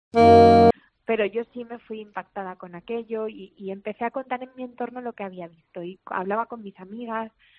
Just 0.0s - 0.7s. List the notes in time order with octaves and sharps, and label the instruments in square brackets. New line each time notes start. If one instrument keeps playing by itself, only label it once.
[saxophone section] F#2 D#3 F#3 A#3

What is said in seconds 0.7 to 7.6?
Pero yo sí me fui impactada con aquello y, y empecé a contar en mi entorno lo que había visto. Y hablaba con mis amigas,